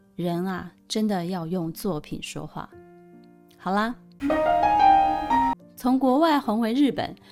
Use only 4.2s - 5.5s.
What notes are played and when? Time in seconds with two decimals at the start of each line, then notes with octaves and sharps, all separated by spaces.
4.21 C#4
4.30 D#4 D#5
4.46 F5
4.63 G#5
4.79 G5
5.30 C4 A#5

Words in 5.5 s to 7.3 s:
从国外红回日本，